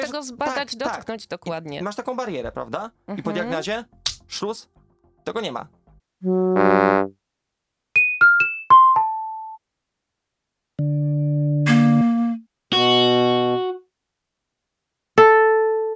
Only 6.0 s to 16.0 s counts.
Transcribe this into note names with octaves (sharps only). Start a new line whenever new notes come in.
F#3
G2
D#7
F6
E7
C6
A5
D3
A#3
B2 F#4
A4